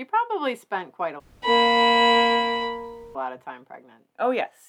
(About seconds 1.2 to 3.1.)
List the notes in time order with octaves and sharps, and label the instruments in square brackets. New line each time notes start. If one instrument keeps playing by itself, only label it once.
[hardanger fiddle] A#3 B5